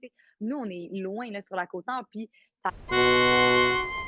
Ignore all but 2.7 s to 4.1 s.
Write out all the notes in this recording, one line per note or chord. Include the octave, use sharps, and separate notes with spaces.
B2 F#4 C6